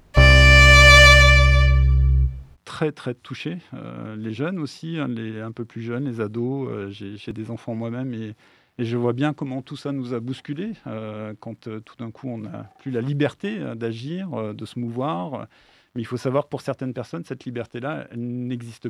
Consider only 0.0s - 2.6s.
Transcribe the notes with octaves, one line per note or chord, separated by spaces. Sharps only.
C2 D5